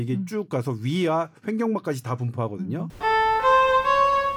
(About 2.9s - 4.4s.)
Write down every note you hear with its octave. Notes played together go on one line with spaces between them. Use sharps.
A4
C5
C#5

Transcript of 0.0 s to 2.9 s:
이게 음. 쭉 가서 위와 횡격막까지 다 분포하거든요.